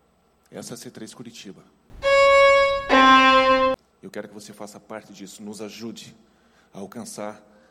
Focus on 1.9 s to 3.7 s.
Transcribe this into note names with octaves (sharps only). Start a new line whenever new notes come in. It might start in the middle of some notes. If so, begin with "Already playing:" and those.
C#5
C4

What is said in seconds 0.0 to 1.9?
Essa é a C3 Curitiba.